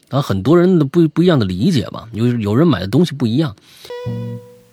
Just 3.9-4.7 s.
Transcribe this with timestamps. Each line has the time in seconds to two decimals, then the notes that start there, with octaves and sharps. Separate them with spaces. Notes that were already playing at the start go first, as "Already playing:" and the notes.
Already playing: B4
4.06 A#2 F#3 A#3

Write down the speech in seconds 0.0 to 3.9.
啊，很多人的不不一样的理解吧，有有人买的东西不一样